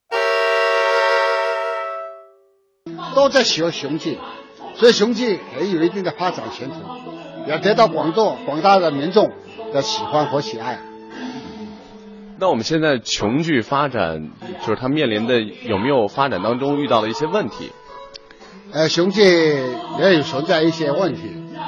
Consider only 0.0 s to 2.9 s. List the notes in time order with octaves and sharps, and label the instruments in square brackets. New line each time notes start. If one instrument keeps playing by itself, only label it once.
[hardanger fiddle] G4 C#5 [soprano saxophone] A#4 [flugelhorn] E5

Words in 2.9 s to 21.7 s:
都在学雄剧，所以雄剧也有一定的发展前途，也得到广众广大的民众的喜欢和喜爱。那我们现在琼剧发展，就是它面临的有没有发展当中遇到的一些问题？呃，雄剧也有存在一些问题，